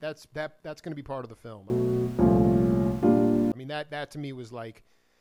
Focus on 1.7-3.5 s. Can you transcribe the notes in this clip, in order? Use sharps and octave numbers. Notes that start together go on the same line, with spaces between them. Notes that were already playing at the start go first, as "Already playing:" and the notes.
Already playing: B2 F#3 A3
C2 A#2 F3 A3 C#4
A#2 G3 A#3 D4 F4